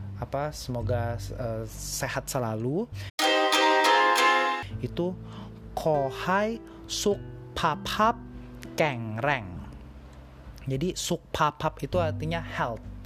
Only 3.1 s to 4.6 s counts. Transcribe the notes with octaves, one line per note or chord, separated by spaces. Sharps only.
D#4 G4 C5
D#4 G4 C5
C4 F4 G#4 C5
C4 F4 G#4 C5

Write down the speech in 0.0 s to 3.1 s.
apa semoga uh, sehat selalu.